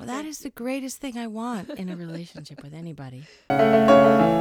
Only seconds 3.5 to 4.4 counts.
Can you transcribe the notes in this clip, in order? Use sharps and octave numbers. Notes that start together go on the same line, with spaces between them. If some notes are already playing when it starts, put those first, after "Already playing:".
Already playing: C#3 F#5
A3
A3
C#3 C#5
A3
E3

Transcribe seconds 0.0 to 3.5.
That is the greatest thing I want in a relationship with anybody.